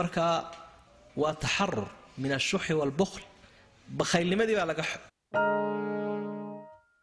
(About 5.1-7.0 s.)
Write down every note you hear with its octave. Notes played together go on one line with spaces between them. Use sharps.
D3 G#3 D#5 A#5 F6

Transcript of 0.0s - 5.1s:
markaa waa taxarur min ashuxi waalbukhl bakhaylnimadii baa laga